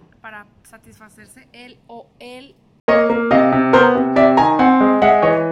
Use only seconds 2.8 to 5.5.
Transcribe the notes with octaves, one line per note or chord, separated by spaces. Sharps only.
A#3 C#5 D#5
A#3
C3 D#5 F5
C3
B3 A#4 C5
C3
C3 D5 E5
D#3 G#5 A#5
C4 F#5 G#5
G#3
G#3 E5 F#5
E3 C#5 D#5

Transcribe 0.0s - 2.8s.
para satisfacerse él o él